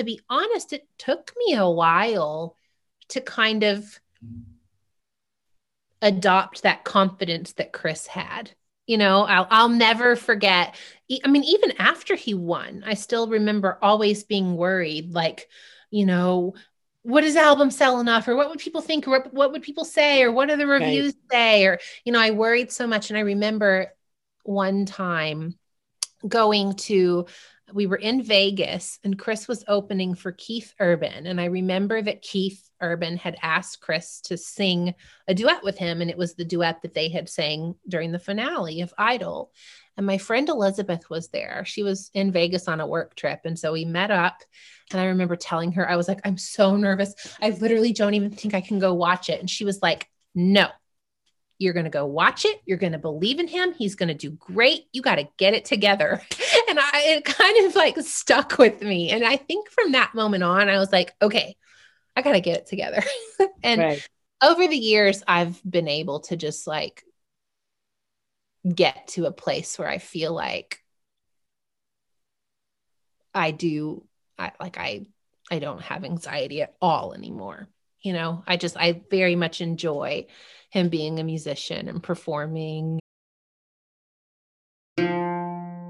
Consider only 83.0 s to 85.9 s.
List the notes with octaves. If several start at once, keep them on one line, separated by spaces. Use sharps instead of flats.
F3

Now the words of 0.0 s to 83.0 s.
be honest, it took me a while to kind of adopt that confidence that Kris had. You know, I'll, I'll never forget. I mean, even after he won, I still remember always being worried like, you know, what does the album sell enough or what would people think or what, what would people say or what do the reviews right. say or you know i worried so much and i remember one time going to we were in Vegas and Kris was opening for Keith Urban. And I remember that Keith Urban had asked Kris to sing a duet with him. And it was the duet that they had sang during the finale of Idol. And my friend Elizabeth was there. She was in Vegas on a work trip. And so we met up. And I remember telling her, I was like, I'm so nervous. I literally don't even think I can go watch it. And she was like, No, you're going to go watch it. You're going to believe in him. He's going to do great. You got to get it together. And I, it kind of like stuck with me. And I think from that moment on, I was like, okay, I got to get it together. and right. over the years, I've been able to just like get to a place where I feel like I do I, like I I don't have anxiety at all anymore. You know, I just I very much enjoy him being a musician and performing